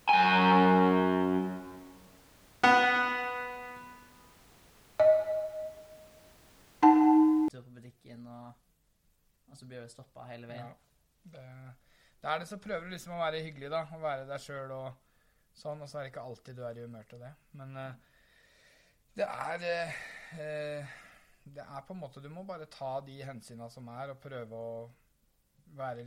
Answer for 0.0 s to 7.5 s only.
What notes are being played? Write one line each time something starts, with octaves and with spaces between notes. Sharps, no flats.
F#2 G#5
B3 F#5
D#5
D#4 F#5 A5